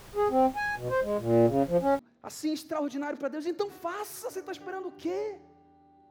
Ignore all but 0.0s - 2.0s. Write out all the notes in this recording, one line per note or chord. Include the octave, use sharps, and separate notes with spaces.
G#4
C4
G#5
B2
C5
G#3
A#2
C#3
F3
C#4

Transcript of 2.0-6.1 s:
assim extraordinário para Deus, então faça, você está esperando o quê?